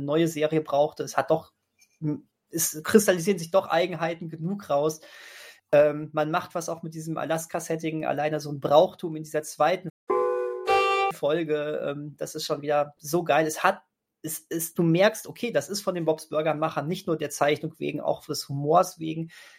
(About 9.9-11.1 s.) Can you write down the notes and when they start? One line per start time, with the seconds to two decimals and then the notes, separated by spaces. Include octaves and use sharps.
10.10 F#4 G#4 B4 G#5
10.67 G4 A4 B4 E5 G5